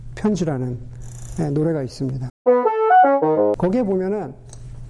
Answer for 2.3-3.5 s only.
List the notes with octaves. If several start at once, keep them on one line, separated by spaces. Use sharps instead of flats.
B3
A4
F#5
C#4
D#3
G#2